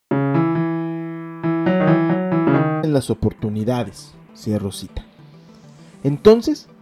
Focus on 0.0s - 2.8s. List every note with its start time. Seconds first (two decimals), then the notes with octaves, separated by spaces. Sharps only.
0.11 C#3
0.34 E3
0.55 E3
1.43 E3
1.66 F#3
1.80 D#3
1.87 E3
2.09 F#3
2.32 E3
2.47 C#3
2.54 D#3